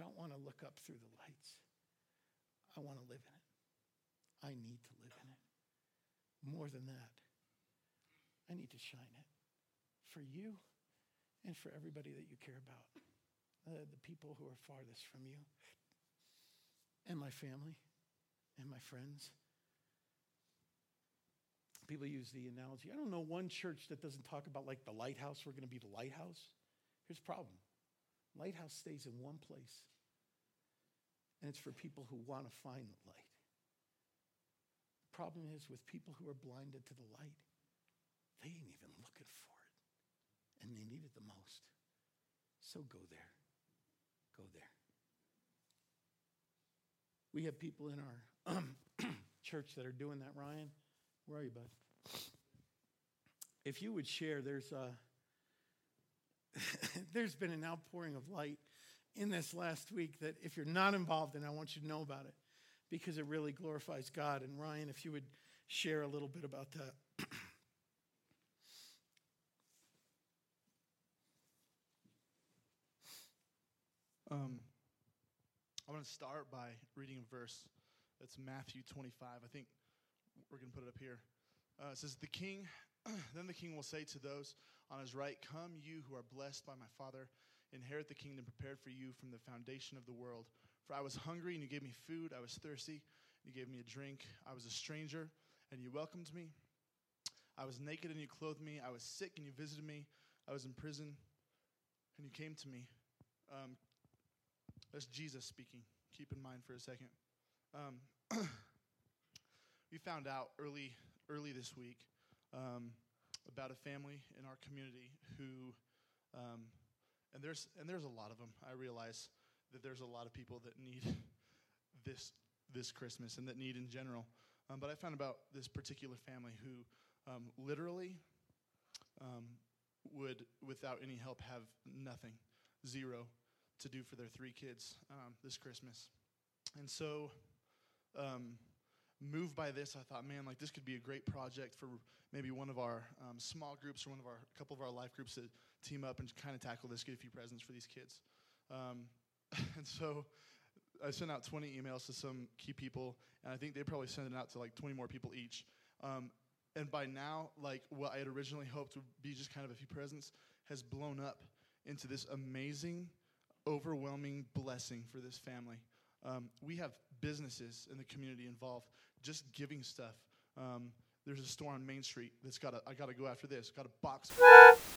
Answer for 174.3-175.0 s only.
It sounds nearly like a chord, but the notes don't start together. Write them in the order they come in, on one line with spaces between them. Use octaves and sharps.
B4 G#5 A5 A#4 F#5